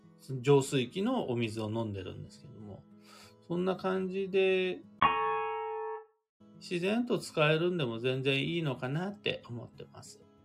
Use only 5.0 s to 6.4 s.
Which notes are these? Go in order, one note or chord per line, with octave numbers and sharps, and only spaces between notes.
A4 G#5 A#5 C#6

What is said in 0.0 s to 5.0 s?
浄水器のお水を飲んでるんですけども、そんな感じで